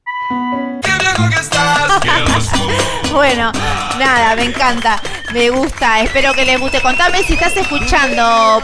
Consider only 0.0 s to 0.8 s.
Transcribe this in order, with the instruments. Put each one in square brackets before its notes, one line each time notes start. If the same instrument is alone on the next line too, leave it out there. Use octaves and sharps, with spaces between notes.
[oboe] B5
[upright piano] B3
C#4